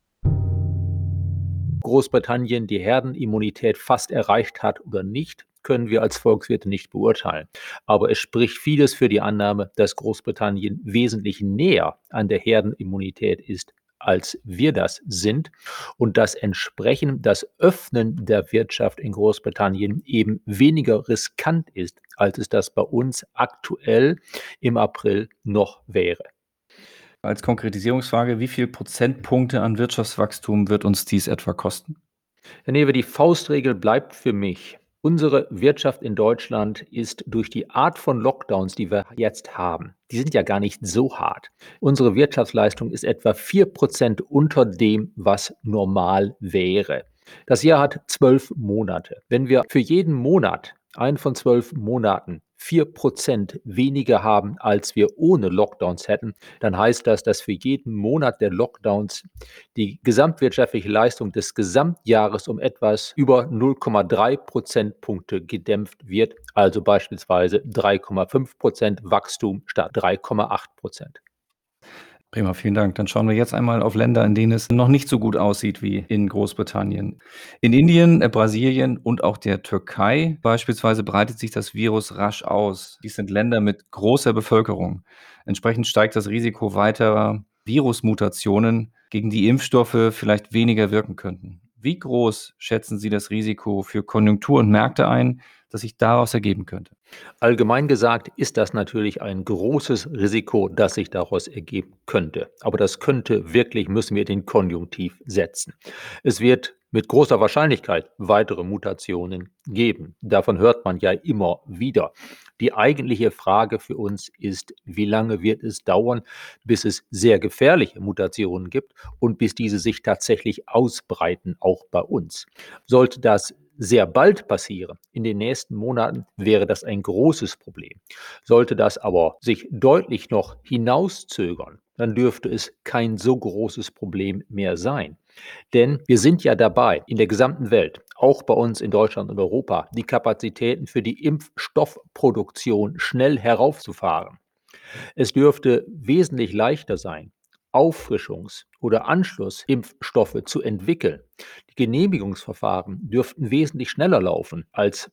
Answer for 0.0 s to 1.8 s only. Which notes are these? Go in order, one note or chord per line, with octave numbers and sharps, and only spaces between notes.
F#2 C3 D#3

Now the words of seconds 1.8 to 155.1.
Großbritannien die Herdenimmunität fast erreicht hat oder nicht, können wir als Volkswirte nicht beurteilen. Aber es spricht vieles für die Annahme, dass Großbritannien wesentlich näher an der Herdenimmunität ist als wir das sind und dass entsprechend das Öffnen der Wirtschaft in Großbritannien eben weniger riskant ist, als es das bei uns aktuell im April noch wäre. Als Konkretisierungsfrage, wie viele Prozentpunkte an Wirtschaftswachstum wird uns dies etwa kosten? Herr Newe, die Faustregel bleibt für mich, Unsere Wirtschaft in Deutschland ist durch die Art von Lockdowns, die wir jetzt haben, die sind ja gar nicht so hart. Unsere Wirtschaftsleistung ist etwa vier Prozent unter dem, was normal wäre. Das Jahr hat zwölf Monate. Wenn wir für jeden Monat, einen von zwölf Monaten, 4% weniger haben, als wir ohne Lockdowns hätten, dann heißt das, dass für jeden Monat der Lockdowns die gesamtwirtschaftliche Leistung des Gesamtjahres um etwas über 0,3 Prozentpunkte gedämpft wird, also beispielsweise 3,5 Prozent Wachstum statt 3,8 Prozent. Prima, vielen Dank. Dann schauen wir jetzt einmal auf Länder, in denen es noch nicht so gut aussieht wie in Großbritannien. In Indien, äh, Brasilien und auch der Türkei beispielsweise breitet sich das Virus rasch aus. Dies sind Länder mit großer Bevölkerung. Entsprechend steigt das Risiko weiterer Virusmutationen, gegen die Impfstoffe vielleicht weniger wirken könnten. Wie groß schätzen Sie das Risiko für Konjunktur und Märkte ein, das sich daraus ergeben könnte? Allgemein gesagt ist das natürlich ein großes Risiko, das sich daraus ergeben könnte. Aber das könnte wirklich müssen wir den Konjunktiv setzen. Es wird mit großer Wahrscheinlichkeit weitere Mutationen geben. Davon hört man ja immer wieder. Die eigentliche Frage für uns ist, wie lange wird es dauern, bis es sehr gefährliche Mutationen gibt und bis diese sich tatsächlich ausbreiten, auch bei uns. Sollte das sehr bald passieren, in den nächsten Monaten, wäre das ein großes Problem. Sollte das aber sich deutlich noch hinauszögern, dann dürfte es kein so großes Problem mehr sein. Denn wir sind ja dabei, in der gesamten Welt, auch bei uns in Deutschland und Europa, die Kapazitäten für die Impfstoffproduktion schnell heraufzufahren. Es dürfte wesentlich leichter sein, Auffrischungs- oder Anschlussimpfstoffe zu entwickeln. Die Genehmigungsverfahren dürften wesentlich schneller laufen als